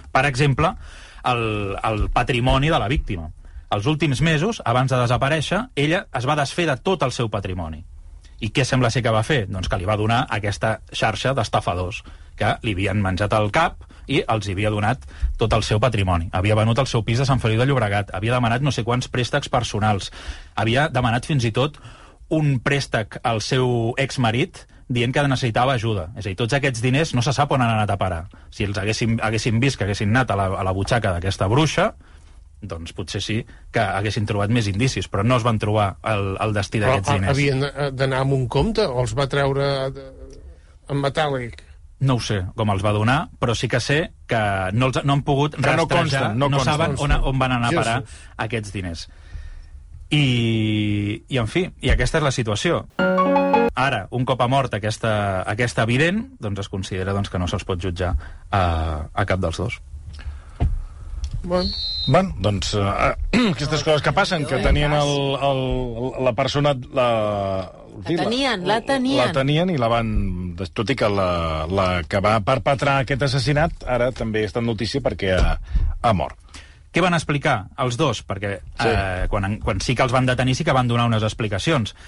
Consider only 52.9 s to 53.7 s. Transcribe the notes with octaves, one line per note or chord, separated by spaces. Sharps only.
F#3 F6
C#6
C#4
G#5
A#3 G#5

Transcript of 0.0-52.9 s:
Per exemple, el, el patrimoni de la víctima. Els últims mesos, abans de desaparèixer, ella es va desfer de tot el seu patrimoni. I què sembla ser que va fer? Doncs que li va donar aquesta xarxa d'estafadors que li havien menjat el cap i els havia donat tot el seu patrimoni. Havia venut el seu pis de Sant Feliu de Llobregat, havia demanat no sé quants préstecs personals, havia demanat fins i tot un préstec al seu exmarit dient que necessitava ajuda. És a dir, tots aquests diners no se sap on han anat a parar. Si els haguéssim, haguéssim vist que haguessin anat a la, a la butxaca d'aquesta bruixa, doncs potser sí que haguessin trobat més indicis, però no es van trobar el, el destí d'aquests diners. havien d'anar amb un compte o els va treure de- en metàl·lic? No ho sé com els va donar, però sí que sé que no, els, no han pogut Que no rastrejar, consten, no no consten. saben on, on van anar a parar Jesús. aquests diners. I, I, en fi, i aquesta és la situació.